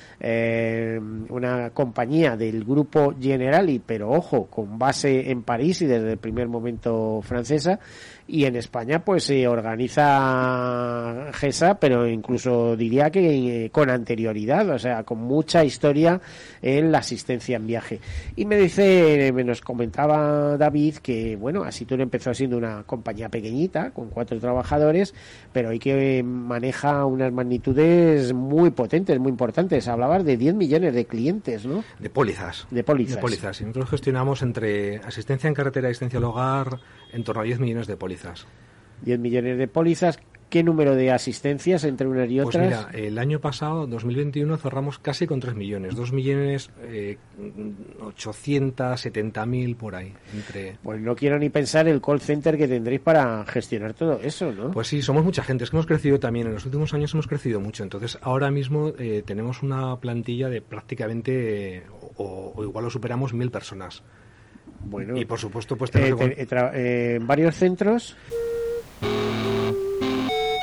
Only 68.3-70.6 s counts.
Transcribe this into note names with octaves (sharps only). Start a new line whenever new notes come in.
A#4
A2 F#4 G#4
G4
A2 C4
A4 F#5